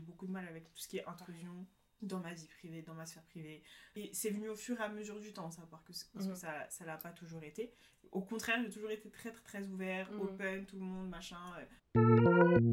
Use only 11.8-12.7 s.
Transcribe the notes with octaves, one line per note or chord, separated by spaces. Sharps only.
A#2 A4
A#4
F3
B4
A#2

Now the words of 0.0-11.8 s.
beaucoup de mal avec tout ce qui est intrusion dans ma vie privée, dans ma sphère privée. Et c'est venu au fur et à mesure du temps, parce que, parce que Mhm. ça ça l'a pas toujours été. Au contraire, j'ai toujours été très très très ouvert, Mhm. open, tout le monde, machin, euh,